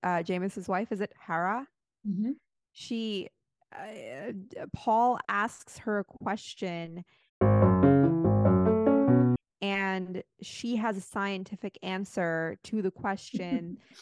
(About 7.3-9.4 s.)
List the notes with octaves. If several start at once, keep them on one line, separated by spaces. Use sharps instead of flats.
G#1
F#2
C#3
E3
G#1
F#2
A3
C#4
B2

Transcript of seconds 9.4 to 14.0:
and she has a scientific answer to the question